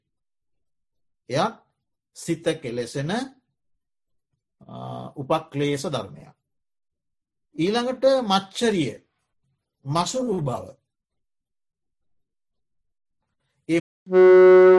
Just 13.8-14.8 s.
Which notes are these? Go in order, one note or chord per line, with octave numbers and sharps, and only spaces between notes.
F#3